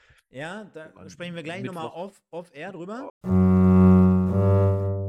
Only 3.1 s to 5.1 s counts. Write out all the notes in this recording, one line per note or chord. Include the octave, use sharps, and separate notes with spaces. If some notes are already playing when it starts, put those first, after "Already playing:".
F#2
G2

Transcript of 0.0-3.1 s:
Ja, da An sprechen wir gleich nochmal off, off air drüber.